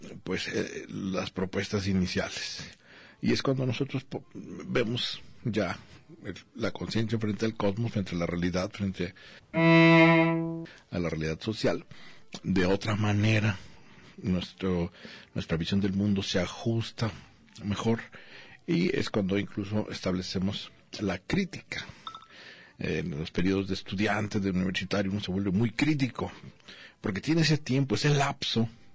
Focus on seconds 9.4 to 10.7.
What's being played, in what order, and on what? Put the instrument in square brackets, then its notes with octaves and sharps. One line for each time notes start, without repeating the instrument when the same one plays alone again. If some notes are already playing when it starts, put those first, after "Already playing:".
[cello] E3